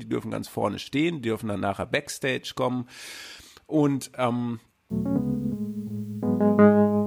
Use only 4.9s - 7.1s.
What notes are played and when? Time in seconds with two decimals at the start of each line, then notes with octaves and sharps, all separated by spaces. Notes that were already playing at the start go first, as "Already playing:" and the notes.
Already playing: E2 B2 F#3 A3
5.06 C#4
5.16 D2 C#3 G#3 B3
5.33 A3
5.51 A2 G#3
5.87 A2 G#3
6.23 G#2 F#3 G#3 B3
6.40 G#3
6.58 G#2 G#3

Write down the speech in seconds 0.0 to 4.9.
Die dürfen ganz vorne stehen, die dürfen dann nachher Backstage kommen. Und ähm,